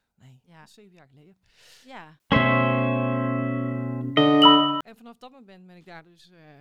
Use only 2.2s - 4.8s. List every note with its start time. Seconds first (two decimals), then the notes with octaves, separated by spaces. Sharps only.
2.32 B2 A3 C#4 C5 E5
4.17 D3 D#5
4.42 B5 E6 F#7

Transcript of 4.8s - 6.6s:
En vanaf dat moment ben ik daar dus uh,